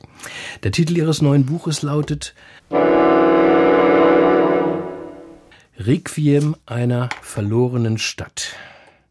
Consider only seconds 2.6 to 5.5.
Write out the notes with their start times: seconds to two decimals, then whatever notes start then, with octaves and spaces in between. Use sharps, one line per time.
2.72 F#2 D3 E3 D4 E4